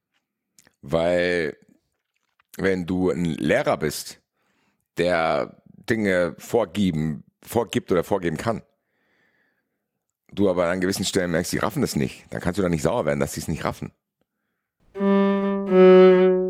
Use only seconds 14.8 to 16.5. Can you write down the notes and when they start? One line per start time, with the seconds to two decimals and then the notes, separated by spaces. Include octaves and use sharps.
14.98 G3
15.70 F#3